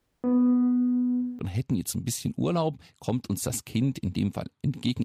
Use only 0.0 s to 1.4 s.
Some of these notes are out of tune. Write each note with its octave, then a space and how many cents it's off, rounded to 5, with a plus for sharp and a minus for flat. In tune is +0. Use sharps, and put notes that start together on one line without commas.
B3 +5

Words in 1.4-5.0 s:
und hätten jetzt ein bisschen Urlaub, kommt uns das Kind in dem Fall entgegen.